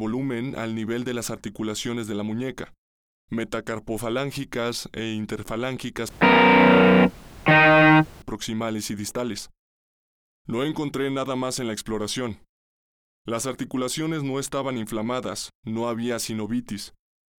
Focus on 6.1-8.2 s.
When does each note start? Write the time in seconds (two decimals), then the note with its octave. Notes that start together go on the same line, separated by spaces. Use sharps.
6.22 F#2 B3 A#4
7.48 D#3 D#4